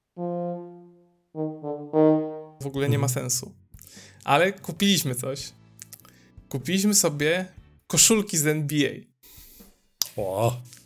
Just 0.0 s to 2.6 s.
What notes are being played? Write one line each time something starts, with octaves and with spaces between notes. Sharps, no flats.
F3
D#3
D3
D#3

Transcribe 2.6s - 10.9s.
w ogóle nie ma Mhm. sensu. Ale kupiliśmy coś. Kupiliśmy sobie koszulki z NBA. O,